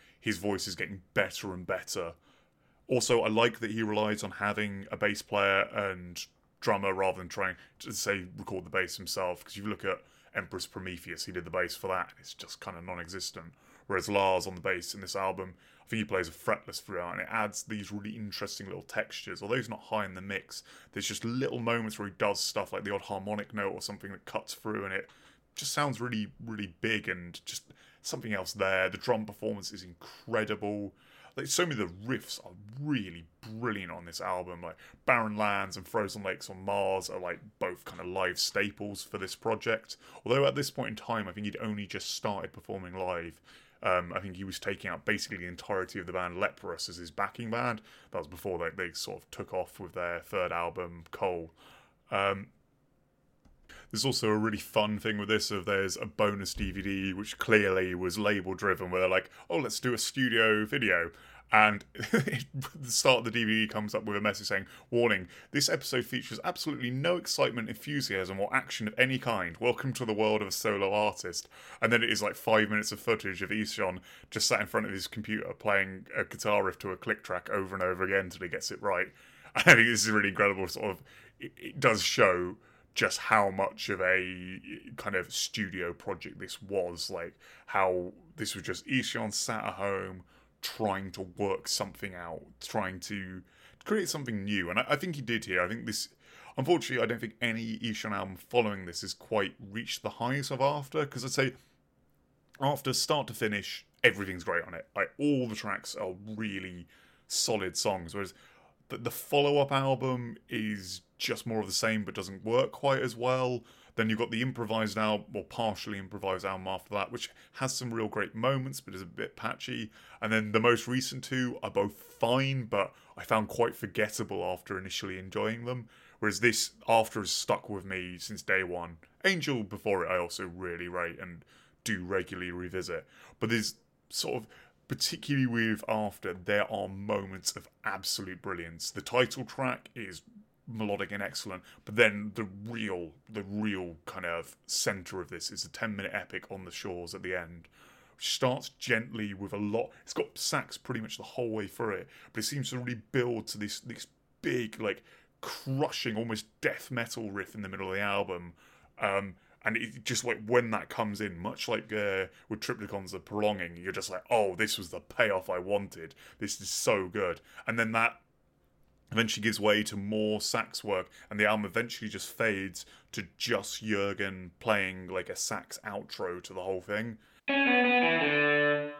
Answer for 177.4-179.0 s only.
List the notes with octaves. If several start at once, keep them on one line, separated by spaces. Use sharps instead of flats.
C#4
B3
B3
E3
D3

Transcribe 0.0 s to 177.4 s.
his voice is getting better and better also, I like that he relies on having a bass player and drummer rather than trying to say record the bass himself. Because you look at Emperor's Prometheus, he did the bass for that. It's just kind of non-existent. Whereas Lars on the bass in this album, I think he plays a fretless throughout, and it adds these really interesting little textures. Although he's not high in the mix, there's just little moments where he does stuff like the odd harmonic note or something that cuts through, and it just sounds really, really big and just something else there. The drum performance is incredible like so many of the riffs are really brilliant on this album. Like Barren Lands and Frozen Lakes on Mars are like both kind of live staples for this project. Although at this point in time, I think he'd only just started performing live. Um, I think he was taking out basically the entirety of the band Leprous as his backing band. That was before they, they sort of took off with their third album, Coal. Um, There's also a really fun thing with this of there's a bonus DVD which clearly was label driven where they're like, oh, let's do a studio video. And the start of the DVD comes up with a message saying, Warning, this episode features absolutely no excitement, enthusiasm, or action of any kind. Welcome to the world of a solo artist. And then it is like five minutes of footage of Ihsahn just sat in front of his computer playing a guitar riff to a click track over and over again until he gets it right. I think this is really incredible. Sort of, it, it does show just how much of a kind of studio project this was. Like how this was just Ihsahn sat at home trying to work something out, trying to create something new. And I, I think he did here. I think this. Unfortunately, I don't think any Ihsahn album following this has quite reached the highs of After, because I'd say after start to finish, everything's great on it. Like all the tracks are really solid songs. Whereas the, the follow up album is just more of the same but doesn't work quite as well. Then you've got the improvised album, or partially improvised album after that, which has some real great moments but is a bit patchy. And then the most recent two are both fine, but I found quite forgettable after initially enjoying them. Whereas this, after, has stuck with me since day one. Angel before it, I also really rate and do regularly revisit. But there's sort of particularly with After, there are moments of absolute brilliance. The title track is melodic and excellent, but then the real, the real kind of center of this is a 10 minute epic on the shores at the end. Which starts gently with a lot. It's got sax pretty much the whole way through it, but it seems to really build to this this big, like crushing, almost death metal riff in the middle of the album. Um, and it just like when that comes in, much like uh, with Triptykon's The Prolonging, you're just like, oh, this was the payoff I wanted. This is so good. And then that eventually gives way to more sax work, and the album eventually just fades to just Jørgen playing like a sax outro to the whole thing.